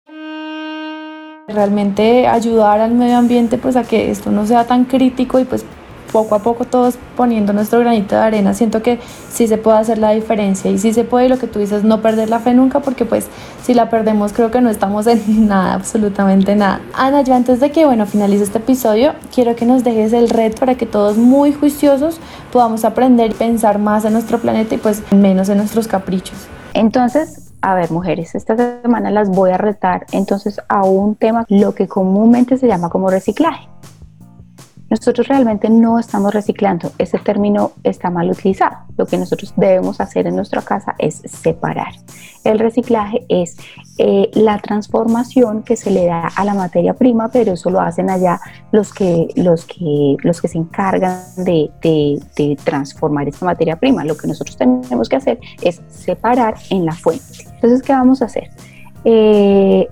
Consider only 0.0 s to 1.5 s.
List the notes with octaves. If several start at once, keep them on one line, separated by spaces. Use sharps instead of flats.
D#4